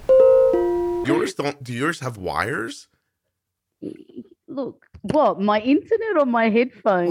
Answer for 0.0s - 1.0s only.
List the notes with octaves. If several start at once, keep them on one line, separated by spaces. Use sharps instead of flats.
C5
A#4
F4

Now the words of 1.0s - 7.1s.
yours don't. Do yours have wires? Look, what my internet or my headphones?